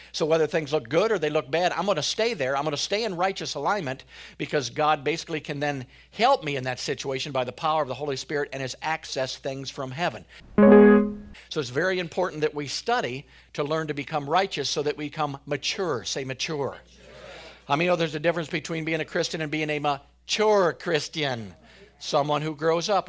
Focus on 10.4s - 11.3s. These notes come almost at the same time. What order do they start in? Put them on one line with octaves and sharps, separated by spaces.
G#3 C#5 B3 G#4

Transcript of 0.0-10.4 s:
So whether things look good or they look bad, I'm going to stay there. I'm going to stay in righteous alignment because God basically can then help me in that situation by the power of the Holy Spirit and his access things from heaven.